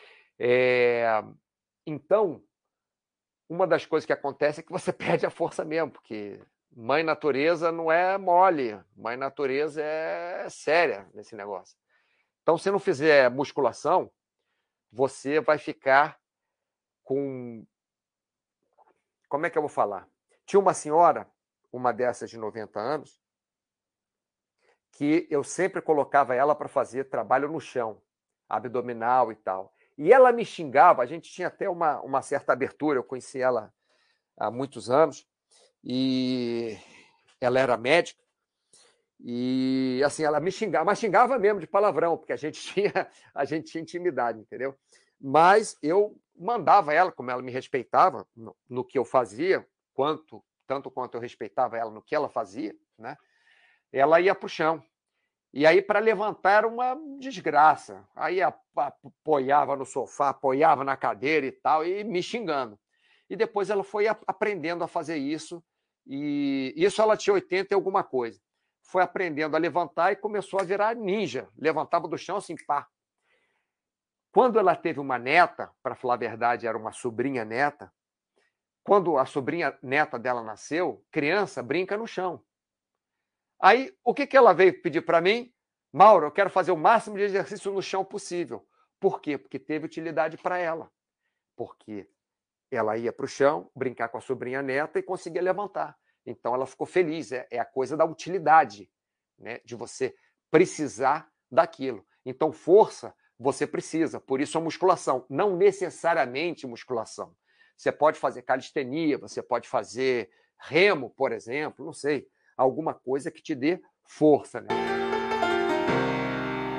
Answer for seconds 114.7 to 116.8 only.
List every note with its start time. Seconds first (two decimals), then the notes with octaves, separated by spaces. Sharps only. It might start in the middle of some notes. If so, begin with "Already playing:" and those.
Already playing: A#1 A#2 F4 G4 A4
114.87 G4
115.12 A4
115.31 A4
115.42 F4
115.50 G4
115.69 D#4
115.88 C2 C3 D#3